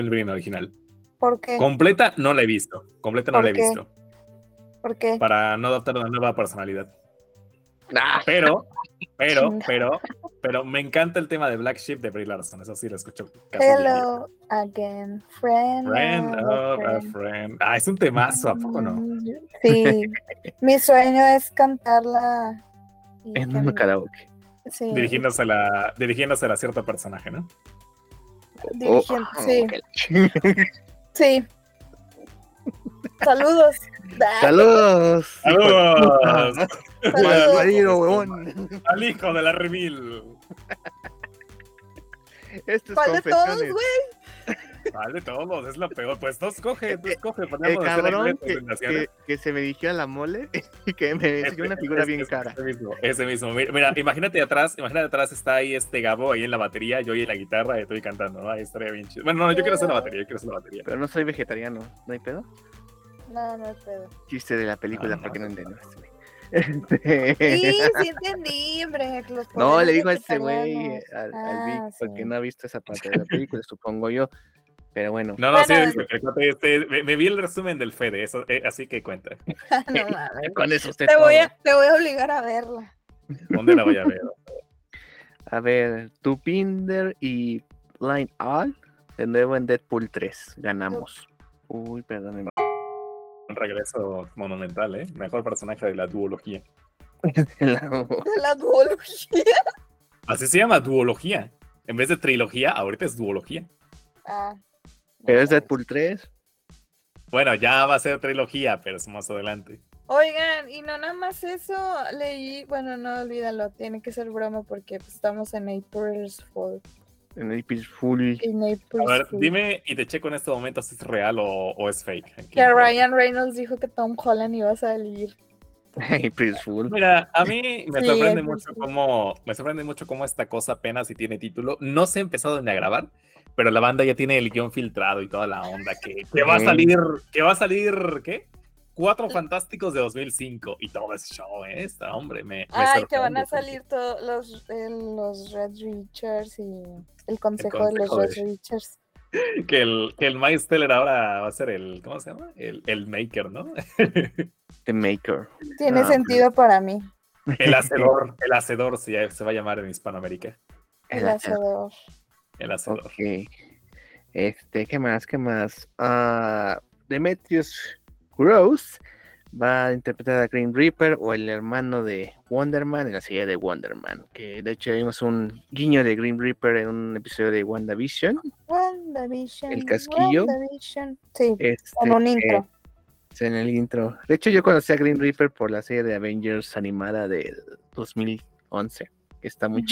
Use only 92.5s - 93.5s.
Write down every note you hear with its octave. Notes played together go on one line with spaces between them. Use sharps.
G#4 F5 F#5 G#5 C6